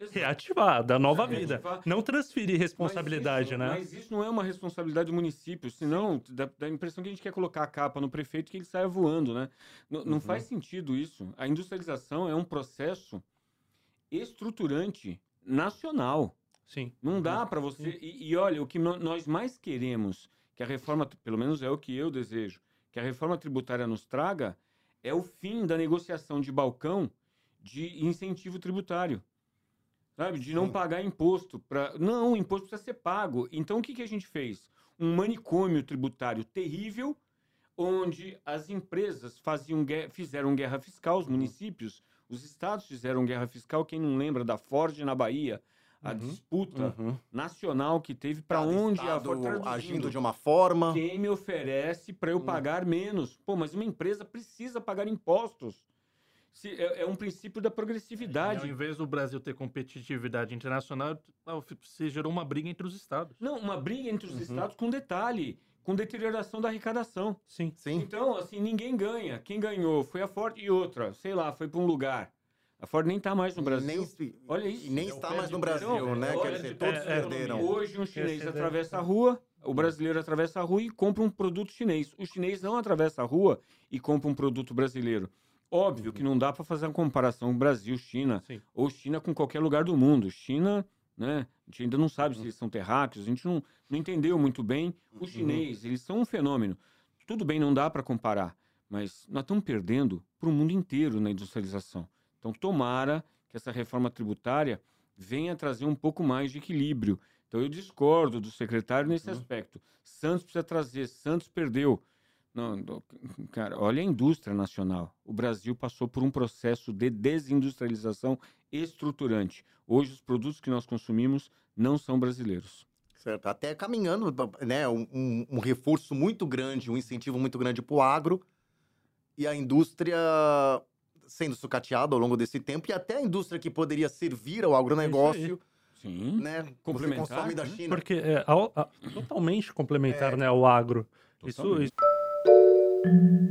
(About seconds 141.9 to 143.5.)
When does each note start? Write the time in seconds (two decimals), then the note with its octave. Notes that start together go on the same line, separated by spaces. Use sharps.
141.98 D5 E6
142.45 F#4 A4 A#4 D5 F5
143.04 F3 F#3